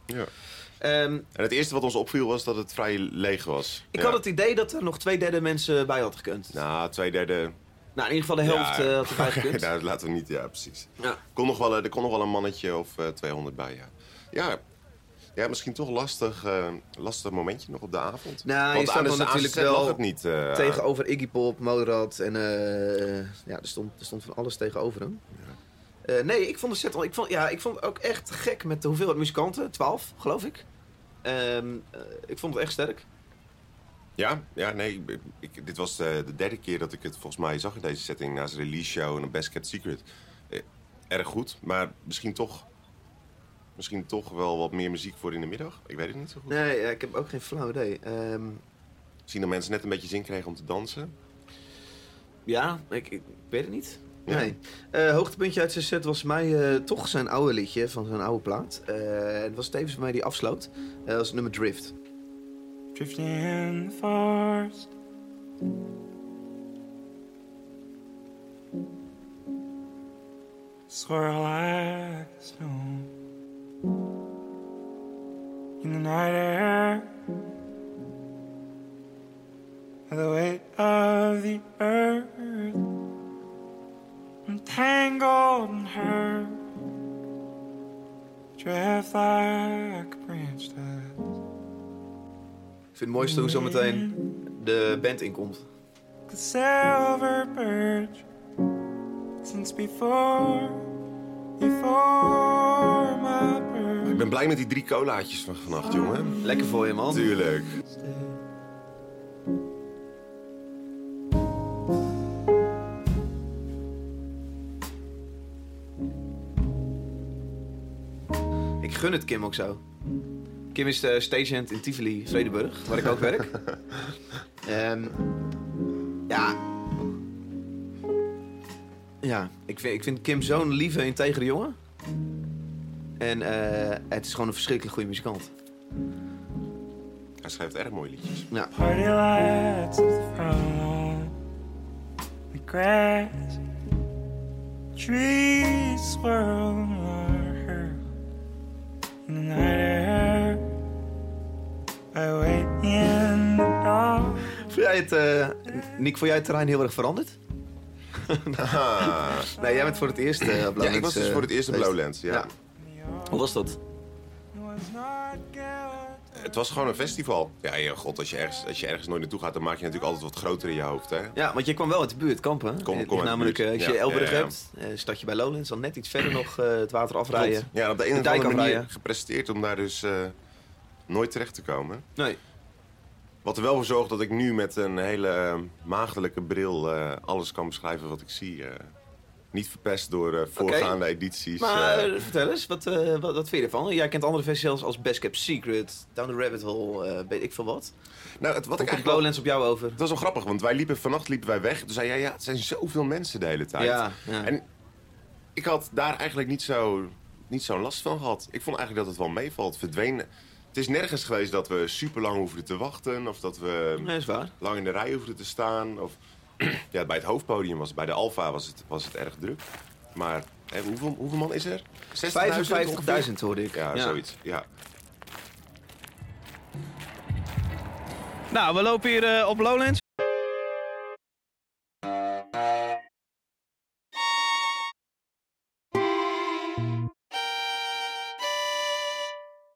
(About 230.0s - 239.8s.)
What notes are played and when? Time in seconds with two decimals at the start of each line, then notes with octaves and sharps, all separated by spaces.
230.19 G#4 C5 D5
232.03 G2
232.54 A#2
234.15 A#5 C#6
235.95 E4 F4 G4 C6
236.78 A#2
237.32 A#4 G5
238.40 D5 B5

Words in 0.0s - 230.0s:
Ja. Ehm, En het eerste wat ons opviel was dat het vrij leeg was. ik Ja. had het idee dat er nog twee derde mensen bij had gekund. Nou, twee derde... Nou, in ieder geval de helft Ja. eh, had erbij gekund. nou, laten we niet... Ja, precies. Ja. Kon nog wel, er kon nog wel een mannetje of eh 200 bij, ja. Ja, ja misschien toch een lastig, eh, lastig momentje nog op de avond. Nou, je Want staat de dan natuurlijk wel het niet. eh, Tegenover Iggy Pop, Motorrad en eh, ja, er stond, er stond van alles tegenover hem. Eh, nee, ik vond de set al. Ik vond, ja, ik vond het ook echt gek met de hoeveelheid muzikanten. 12, geloof ik. Ehm, eh, ik vond het echt sterk. Ja, ja nee. ik- Ik, dit was de, de derde keer dat ik het volgens mij zag in deze setting. Na zijn release show en een Best Kept Secret. Erg goed, maar misschien toch, misschien toch wel wat meer muziek voor in de middag. Ik weet het niet zo goed. Nee, ja, ik heb ook geen flauw idee. Ehm, Misschien dat mensen net een beetje zin kregen om te dansen. ja, ik, ik weet het niet. Ja. Nee. Eh, hoogtepuntje uit zijn set was mij eh, toch zijn oude liedje van zijn oude plaat. Eh, het was tevens voor mij die afsloot. Eh, dat was het nummer Drift. Drifting in the forest. Swirl like snow in the night air. The weight of the earth entangled in her. Drift like a branch does. Ik vind het mooiste hoe zometeen de band inkomt. the silver birch since before Ik ben blij met die drie colaatjes van vannacht, jongen. Lekker voor je, man. Tuurlijk. Ik gun het Kim ook zo. Kim is de stagehand in Tivoli, Vredenburg, waar ik ook werk. Ehm, ja. Ja, ik vind, ik vind Kim zo'n lieve, integere jongen. En eh, het is gewoon een verschrikkelijk goede muzikant. Hij schrijft erg mooie liedjes. Ja. party lights of the front lawn the grass trees swirl like her in the night air I wait in the dark Vond jij het, eh Nick, vond jij het terrein heel erg veranderd? Nee, jij bent voor het eerst op Ja, ik was dus eh, voor het eerst geweest. Lowlands. Ja. Ja. Hoe was dat? Het was gewoon een festival. Ja, ja god, als je, ergens, als je ergens nooit naartoe gaat, dan maak je natuurlijk altijd wat groter in je hoofd. Hè? Ja, want je kwam wel uit de buurt, Kampen. Kom- kom namelijk, buurt. eh, als je Ja, Elburg ja, ja. hebt, eh, stad je bij Lowlands, dan net iets verder nog eh, het water afrijden. Klopt. Ja, op de een De of dijk andere manier afrijden. gepresteerd om daar dus eh, nooit terecht te komen. Nee. Wat er wel voor zorgt dat ik nu met een hele eh, maagdelijke bril eh, alles kan beschrijven wat ik zie. eh. niet verpest door voorgaande edities. Maar vertel eens, wat, wat, wat vind je ervan? Jij kent andere festivals als Best Kept Secret, Down the Rabbit Hole, weet ik veel wat. nou, het, wat ik Hoe eigenlijk Lowlands op jou over? Het was wel grappig, want wij liepen vannacht liepen wij weg. Toen zei jij, ja, het zijn zoveel mensen de hele tijd. Ja, ja. En ik had daar eigenlijk niet zo, niet zo last van gehad. Ik vond eigenlijk dat het wel meevalt. Verdween. Het is nergens geweest dat we super lang hoefden te wachten. Of dat we Nee, is waar. lang in de rij hoefden te staan. Of ja, bij het hoofdpodium was bij de Alfa was het, was het erg druk. Maar hè, hoeveel, hoeveel man is er? 60.000 55.000 hoorde ik. Ja, zoiets. Ja. Nou, we lopen hier eh, op Lowlands.